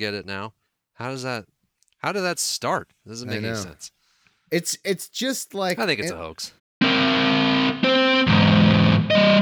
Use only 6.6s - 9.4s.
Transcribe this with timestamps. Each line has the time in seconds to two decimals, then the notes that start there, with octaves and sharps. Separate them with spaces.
6.82 C4 A#4
7.84 C4 C5
8.27 E2 G#2
9.11 G3 D#5